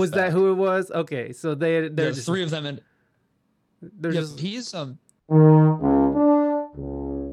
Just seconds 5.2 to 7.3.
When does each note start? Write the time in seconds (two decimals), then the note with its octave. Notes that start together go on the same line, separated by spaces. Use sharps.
5.30 D#3
5.80 C#2
6.15 D4
6.74 C#2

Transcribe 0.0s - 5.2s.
was that who it was? Okay, so they they're Yeah, three of them, and they're yeah, just he's um